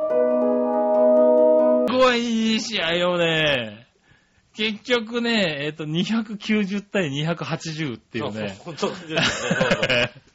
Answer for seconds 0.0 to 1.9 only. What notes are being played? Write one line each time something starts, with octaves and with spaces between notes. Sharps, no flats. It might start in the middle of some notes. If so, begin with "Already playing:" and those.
Already playing: D#4 D5
B3 B4
B3
G#4
D#4
D#4
B3
D#4
D#4
B3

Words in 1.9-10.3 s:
ごいいい試合をね、結局ね、えっ、と、290対280っていうね。本当ですよね。